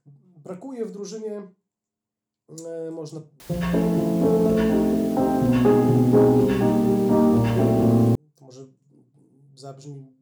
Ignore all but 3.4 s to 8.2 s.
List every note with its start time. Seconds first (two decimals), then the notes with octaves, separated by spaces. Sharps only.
3.49 F3
3.73 A3 C#4 E4 A4
3.97 F3
4.21 A3 C#4 E4 A4
4.45 A3
4.69 C4 D#4 G4
4.93 A3
5.17 C4 D#4 G4
5.41 B2
5.65 G#3 C4 D#4 G#4
5.88 B2
6.13 G#3 C4 D#4 G#4
6.37 G3
6.61 A#3 D#4 G4
6.84 G3
7.09 A#3 D#4 G4
7.32 A#2
7.56 F#3 A3 C4 E4
7.80 A#2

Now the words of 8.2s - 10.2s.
to może zabrzmi